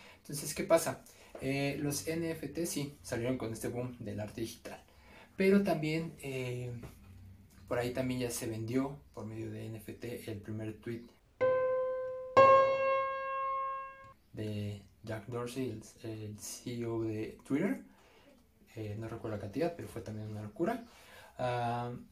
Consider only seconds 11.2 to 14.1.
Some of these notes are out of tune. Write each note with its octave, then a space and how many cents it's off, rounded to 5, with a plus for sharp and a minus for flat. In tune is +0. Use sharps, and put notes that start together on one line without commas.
C5 -30
C5 +45